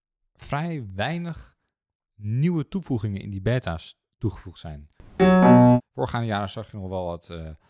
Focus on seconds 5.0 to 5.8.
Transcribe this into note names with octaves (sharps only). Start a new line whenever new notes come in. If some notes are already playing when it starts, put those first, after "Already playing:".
F#3
B2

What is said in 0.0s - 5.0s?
vrij weinig nieuwe toevoegingen in die beta's toegevoegd zijn.